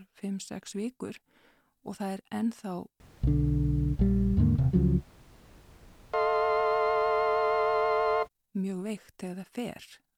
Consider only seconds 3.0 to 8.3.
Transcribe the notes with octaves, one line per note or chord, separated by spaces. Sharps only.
B1 D3
A#1 G3
D#2 G#2 D3 A#3
D#1 C3
C#2 C#3 F3 F#3
A4 D#5 F5 C6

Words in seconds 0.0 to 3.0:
fimm, sex vikur og það er ennþá